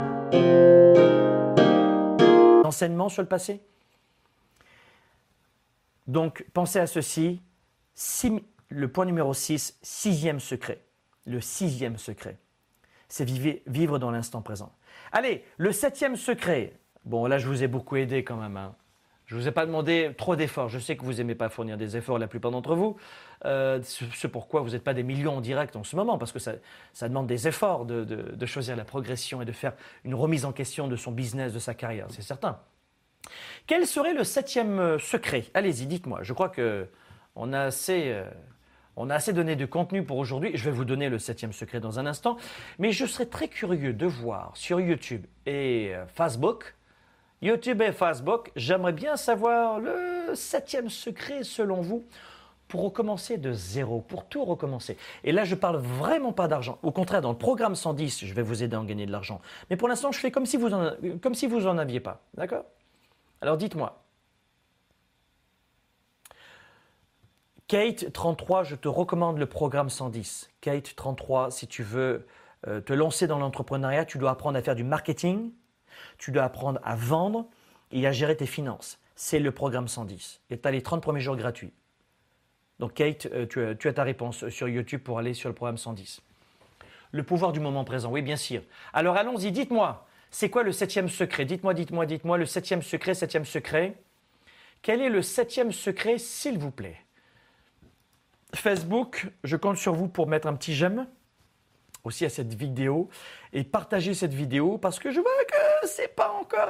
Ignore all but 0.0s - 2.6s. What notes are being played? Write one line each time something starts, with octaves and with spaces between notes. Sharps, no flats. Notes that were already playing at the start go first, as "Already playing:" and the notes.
Already playing: C#3 A#3 C#4 G4
C3 F3 C4
G#3 D#4 A#4
G3 A#3 D#4
A#3 F4 G#4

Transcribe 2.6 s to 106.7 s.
enseignements sur le passé. Donc pensez à ceci. le point numéro 6, sixième secret. Le sixième secret, c'est vivre dans l'instant présent. Allez, le septième secret. Bon, là, je vous ai beaucoup aidé quand même. Hein. Je ne vous ai pas demandé trop d'efforts. Je sais que vous n'aimez pas fournir des efforts, la plupart d'entre vous. Euh, c'est pourquoi vous n'êtes pas des millions en direct en ce moment, parce que ça, demande des efforts de choisir la progression et de faire une remise en question de son business, de sa carrière, c'est certain. Quel serait le septième euh, secret? Allez-y, dites-moi. Je crois que on a assez, euh, on a assez donné de contenu pour aujourd'hui. Je vais vous donner le septième secret dans un instant. Mais je serais très curieux de voir sur YouTube et Facebook, YouTube et Facebook, j'aimerais bien savoir le septième secret selon vous pour recommencer de zéro, pour tout recommencer. Et là, je parle vraiment pas d'argent. Au contraire, dans le programme 110, je vais vous aider à en gagner de l'argent. Mais pour l'instant, je fais comme si vous en, comme si vous en aviez pas. D'accord? Alors dites-moi, Kate 33, je te recommande le programme 110. Kate 33, si tu veux euh, te lancer dans l'entrepreneuriat, tu dois apprendre à faire du marketing, tu dois apprendre à vendre et à gérer tes finances. C'est le programme 110. Et tu as les 30 premiers jours gratuits. Donc Kate, euh, tu, tu, as ta réponse sur YouTube pour aller sur le programme 110. Le pouvoir du moment présent, oui bien sûr. Alors allons-y, dites-moi, c'est quoi le septième secret? Dites-moi, dites-moi, dites-moi, le septième secret, septième secret. Quel est le septième secret, s'il vous plaît? Facebook, je compte sur vous pour mettre un petit j'aime aussi à cette vidéo et partager cette vidéo parce que je vois que c'est pas encore